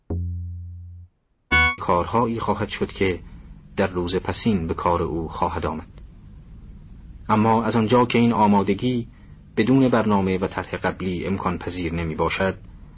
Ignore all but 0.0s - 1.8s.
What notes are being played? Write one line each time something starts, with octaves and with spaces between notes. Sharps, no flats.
F2
D#2 B3 C#6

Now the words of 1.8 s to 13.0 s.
کارهایی خواهد شد که در روز پسین به کار او خواهد آمد. اما از آنجا که این آمادگی بدون برنامه و طرح قبلی امکان پذیر نمی باشد